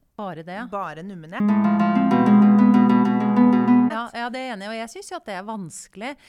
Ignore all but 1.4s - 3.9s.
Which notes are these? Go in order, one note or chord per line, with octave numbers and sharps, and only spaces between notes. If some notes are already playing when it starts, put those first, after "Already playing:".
Already playing: G#3
A2
F3
F3
C4
B2
G#3
B2
B3
B2
B2
B2
G#3
B3
B2
B3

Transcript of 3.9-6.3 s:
Ja, ja, det er jeg enig i. Og jeg syns jo at det er vanskelig.